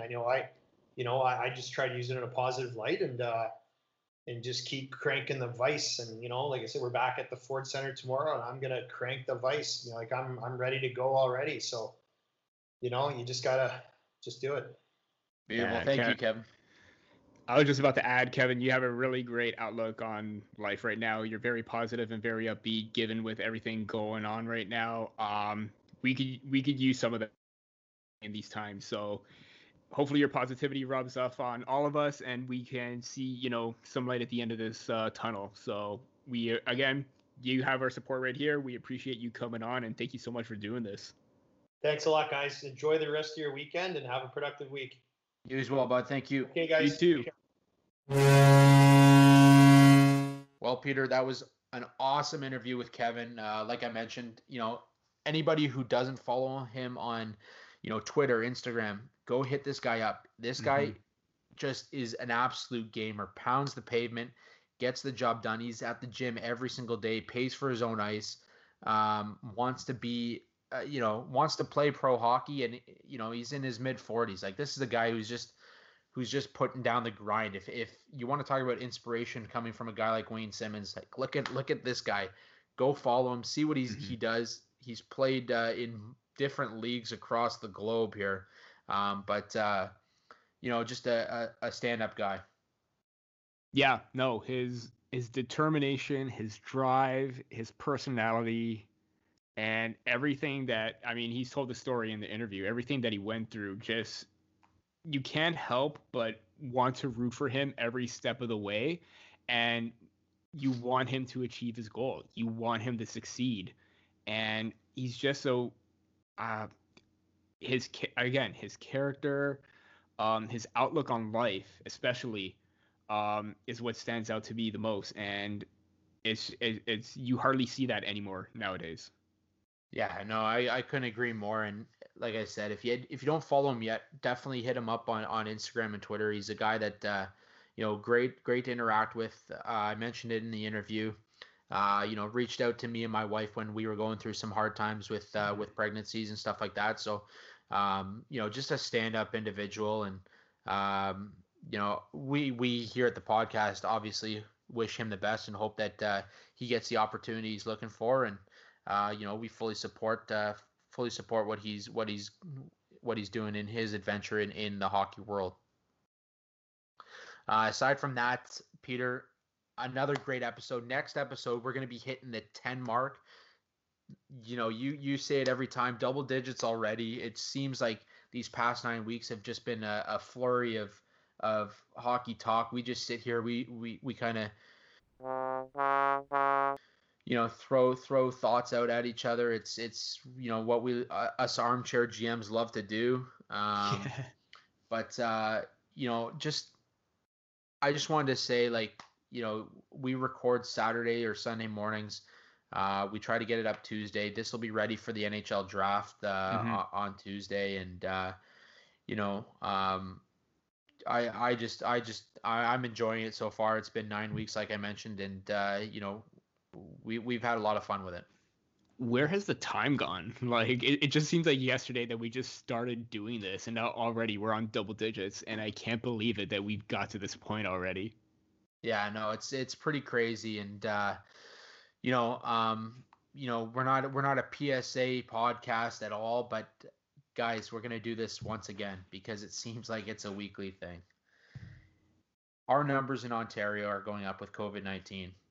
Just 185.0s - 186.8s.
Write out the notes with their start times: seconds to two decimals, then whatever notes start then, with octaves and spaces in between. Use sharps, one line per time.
185.23 C3
185.77 C#3
186.33 C#3